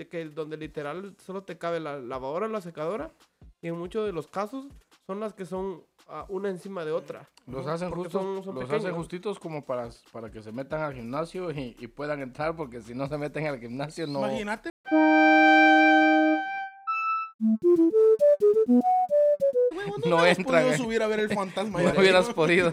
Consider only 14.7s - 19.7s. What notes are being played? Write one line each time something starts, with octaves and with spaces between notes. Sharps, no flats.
D#4 G5
E6
A3
F4
E4
A4
D5
G#4
A4
B3
F#5
D5
C#5
B4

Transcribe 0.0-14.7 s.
De que donde literal solo te cabe la lavadora, la secadora. Y en muchos de los casos son las que son ah, una encima de otra. Los hacen Porque justos, son- son los hacen justitos como para, para que se metan al gimnasio y, y puedan entrar, porque si no se meten al gimnasio no, Imagínate,